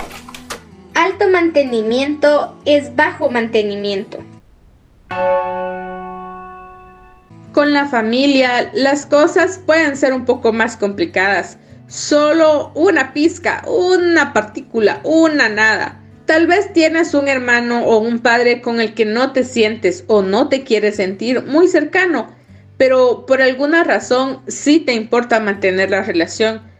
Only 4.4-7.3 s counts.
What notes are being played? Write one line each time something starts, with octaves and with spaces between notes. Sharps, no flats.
F#3 F#4 A5